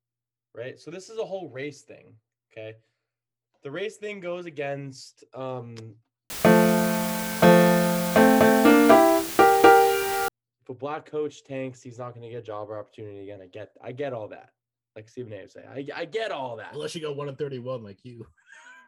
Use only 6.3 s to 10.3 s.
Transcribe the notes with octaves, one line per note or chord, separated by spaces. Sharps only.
F3 A3
F3 A3
A3 C4
A3 C4
A#3 D4
E4 G4
G4 A#4
G4 A#4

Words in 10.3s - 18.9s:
if a black coach tanks, he's not going to get a job or opportunity again. I get I get all that. Like Stephen A. would say. I, I get all that. Unless you go one and thirty-one like you